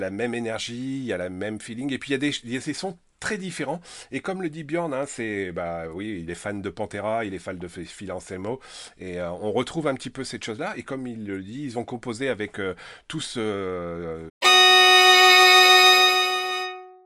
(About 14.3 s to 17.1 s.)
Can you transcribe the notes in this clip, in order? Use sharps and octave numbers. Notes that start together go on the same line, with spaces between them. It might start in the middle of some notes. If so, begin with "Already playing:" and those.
F#4 D#6